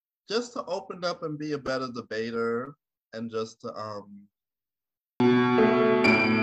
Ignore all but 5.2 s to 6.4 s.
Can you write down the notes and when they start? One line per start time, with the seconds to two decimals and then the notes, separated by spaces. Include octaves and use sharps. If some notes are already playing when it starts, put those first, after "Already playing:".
Already playing: B2
5.58 A3
6.04 A2 D7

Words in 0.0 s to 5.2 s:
just to open up and be a better debater and just to um